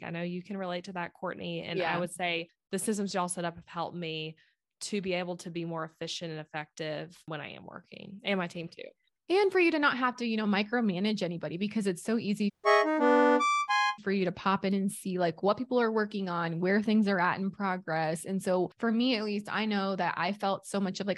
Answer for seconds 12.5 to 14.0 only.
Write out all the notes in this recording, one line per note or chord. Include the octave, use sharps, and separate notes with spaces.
G#4 D#5 E5 C#6
D#4
B3 D4
D6
G#5 C6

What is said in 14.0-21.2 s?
for you to pop in and see like what people are working on where things are at in progress. And so for me at least i know that i felt so much of like